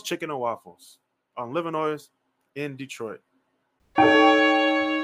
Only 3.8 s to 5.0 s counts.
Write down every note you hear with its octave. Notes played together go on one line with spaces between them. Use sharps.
D#4 A4 C#5 G5